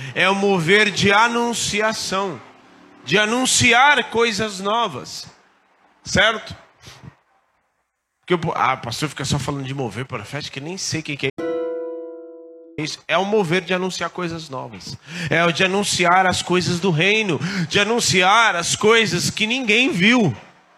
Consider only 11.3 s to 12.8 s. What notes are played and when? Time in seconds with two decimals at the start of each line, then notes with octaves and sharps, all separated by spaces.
11.38 E4 F4 B4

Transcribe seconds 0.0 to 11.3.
É um mover de anunciação, de anunciar coisas novas. Certo? Porque ah, pastor fica só falando de mover profético, que nem sei o que é